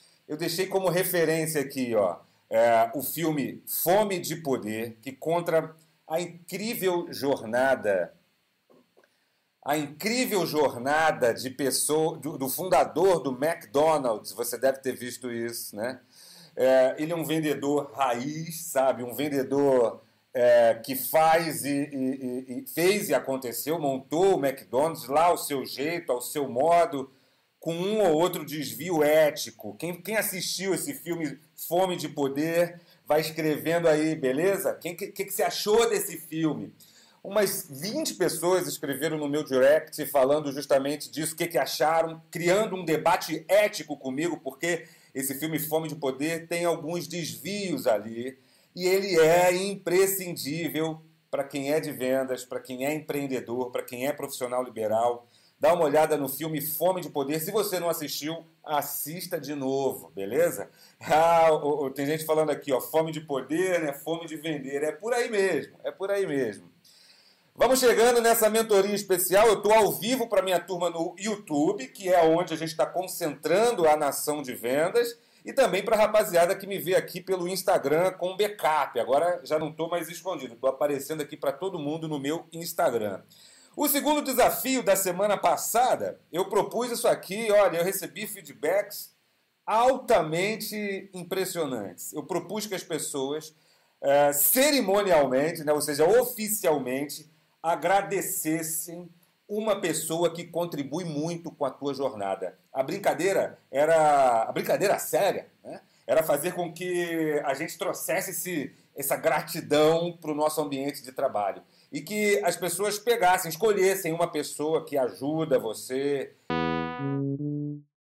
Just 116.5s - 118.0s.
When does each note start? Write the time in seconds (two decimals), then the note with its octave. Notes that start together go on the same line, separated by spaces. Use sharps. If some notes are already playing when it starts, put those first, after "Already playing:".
Already playing: E2 B3
116.99 C#3
117.39 D3